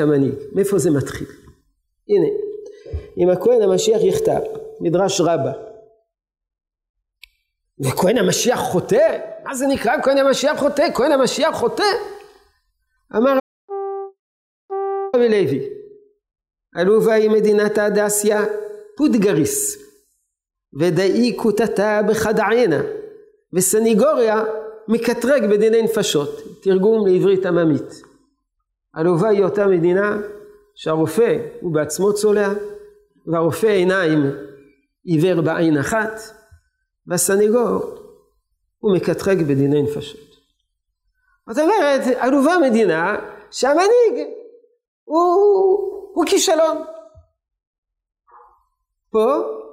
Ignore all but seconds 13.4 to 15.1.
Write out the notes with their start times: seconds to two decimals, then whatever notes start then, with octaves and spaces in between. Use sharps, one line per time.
13.70 G4
14.71 G4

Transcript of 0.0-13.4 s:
המנהיג. מאיפה זה מתחיל? הנה, אם הכהן המשיח יכתב, מדרש רבה, וכהן המשיח חוטא? מה זה נקרא כהן המשיח חוטא? כהן המשיח חוטא? אמר